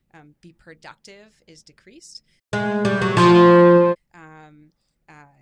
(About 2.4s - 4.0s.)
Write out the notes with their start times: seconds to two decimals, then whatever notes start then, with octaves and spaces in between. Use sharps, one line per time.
2.53 G#3
2.85 G3
3.02 F#3
3.17 F3